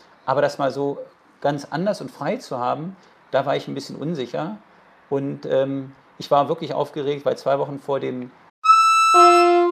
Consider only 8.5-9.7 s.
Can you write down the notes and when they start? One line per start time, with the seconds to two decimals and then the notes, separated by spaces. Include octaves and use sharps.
8.66 E6
9.15 F4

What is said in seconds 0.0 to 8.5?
Aber das mal so ganz anders und frei zu haben, da war ich ein bisschen unsicher. Und ähm, ich war wirklich aufgeregt, weil zwei Wochen vor, dem,